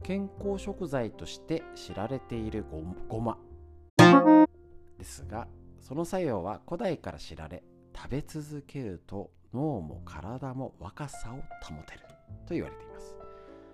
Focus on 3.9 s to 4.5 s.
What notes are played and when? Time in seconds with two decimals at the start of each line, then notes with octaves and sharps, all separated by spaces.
3.99 F3 D#4
4.13 C#4
4.24 D#4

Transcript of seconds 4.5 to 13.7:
ですがその作用は古代から知られ食べ続けると脳も体も若さを保てると言われています。